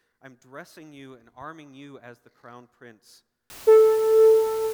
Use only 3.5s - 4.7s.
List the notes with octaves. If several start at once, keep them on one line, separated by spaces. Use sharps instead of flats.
A4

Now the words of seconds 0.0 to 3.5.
I'm dressing you and arming you as the crown prince